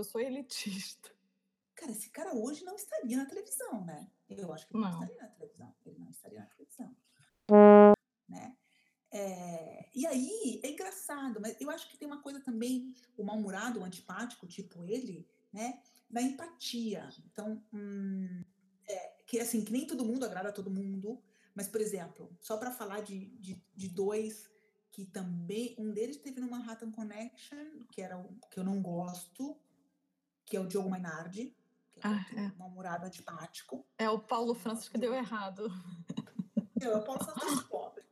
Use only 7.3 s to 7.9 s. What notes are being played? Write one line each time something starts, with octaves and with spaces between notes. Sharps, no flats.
G#3